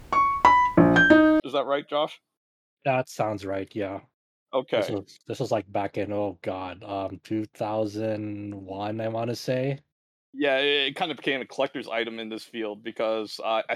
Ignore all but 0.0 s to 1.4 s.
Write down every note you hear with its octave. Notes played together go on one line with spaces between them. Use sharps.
C#6
B5
A#1
G6
D#4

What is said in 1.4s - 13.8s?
Is that right, Josh? That sounds right. Yeah. Okay. This was this was like back in oh god, um, 2001. I want to say. Yeah, it, it kind of became a collector's item in this field because uh, I